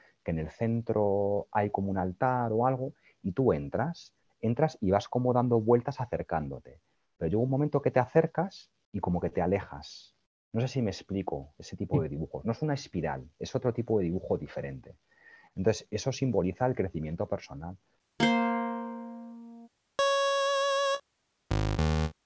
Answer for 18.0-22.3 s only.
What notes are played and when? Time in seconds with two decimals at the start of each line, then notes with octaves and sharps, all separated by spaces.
18.20 A#3 C5
19.99 C#5
21.51 G#1
21.78 D#2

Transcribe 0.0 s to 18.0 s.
que en el centro hay como un altar o algo, y tú entras, entras y vas como dando vueltas acercándote. Pero llega un momento que te acercas y como que te alejas. No sé si me explico ese tipo de dibujo. No es una espiral, es otro tipo de dibujo diferente. Entonces, eso simboliza el crecimiento personal.